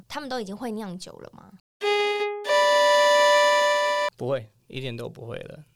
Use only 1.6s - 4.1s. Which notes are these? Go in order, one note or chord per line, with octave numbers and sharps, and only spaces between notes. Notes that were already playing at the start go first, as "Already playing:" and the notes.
G#4
D5 B5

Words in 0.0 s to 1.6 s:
他们都已经会酿酒了吗？